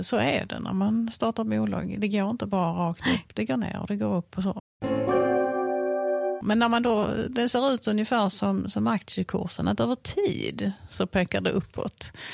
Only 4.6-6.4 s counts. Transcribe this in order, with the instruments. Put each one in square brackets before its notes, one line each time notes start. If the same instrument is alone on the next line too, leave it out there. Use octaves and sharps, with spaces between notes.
[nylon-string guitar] A2 C4 C#4
[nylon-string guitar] C4 [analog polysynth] F#4 D5 G5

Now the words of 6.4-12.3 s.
Men när man då, det ser ut ungefär som, som aktiekursen, att över tid så pekar det uppåt.